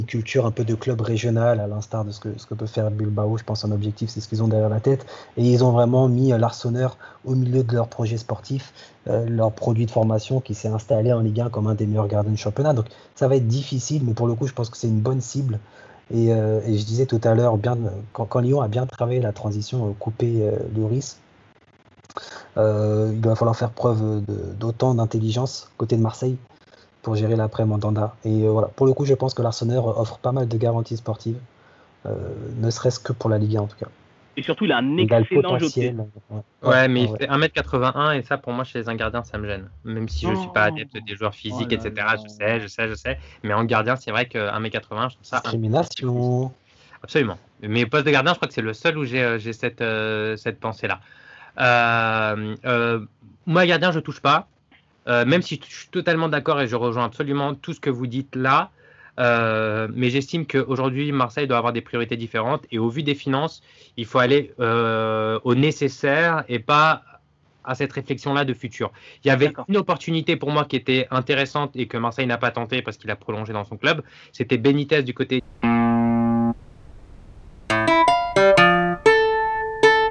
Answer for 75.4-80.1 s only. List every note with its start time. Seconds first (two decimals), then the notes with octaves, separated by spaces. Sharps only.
75.63 A#2
77.70 A2
77.87 E4
78.08 F5
78.36 G3
78.57 F3
79.06 A4
79.83 A4